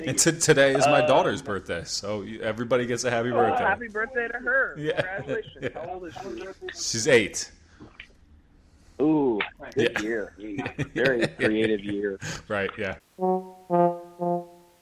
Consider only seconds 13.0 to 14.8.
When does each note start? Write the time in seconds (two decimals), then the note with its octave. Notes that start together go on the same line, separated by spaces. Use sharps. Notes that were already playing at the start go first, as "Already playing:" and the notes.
13.20 F#3
13.71 F3
14.21 F3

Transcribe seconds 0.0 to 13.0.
And t- today is my Um, daughter's birthday, so you- everybody gets a happy Oh, birthday. happy birthday to her! Yeah. Congratulations. How old is she? She's eight. Ooh, good Yeah. year. Very creative year. Right, yeah.